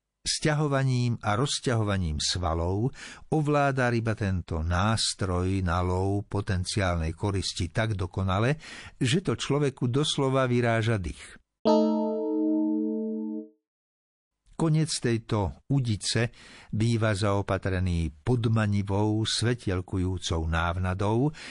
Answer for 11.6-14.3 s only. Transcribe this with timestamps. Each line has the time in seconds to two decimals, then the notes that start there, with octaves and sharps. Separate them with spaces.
11.65 A3 D#4 A4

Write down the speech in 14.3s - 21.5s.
Konec tejto udice býva zaopatrený podmanivou, svetielkujúcou návnadou,